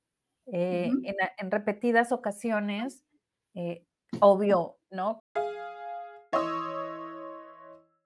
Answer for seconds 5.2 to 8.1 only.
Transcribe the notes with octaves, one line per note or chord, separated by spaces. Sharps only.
G#4 F5
E3 C#5 D#5 C6 D#6 E6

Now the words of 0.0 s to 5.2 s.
eh, en, repetidas ocasiones, eh, obvio, ¿no?